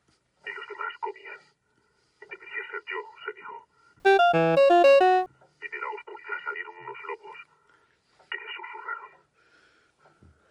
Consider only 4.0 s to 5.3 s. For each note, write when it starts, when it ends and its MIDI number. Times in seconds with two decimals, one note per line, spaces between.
4.06 4.16 67
4.18 4.29 77
4.33 4.54 52
4.57 4.69 73
4.70 4.81 65
4.84 4.99 73
5.00 5.19 66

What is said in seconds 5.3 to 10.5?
Y de la oscuridad salieron unos lobos que le susurraron.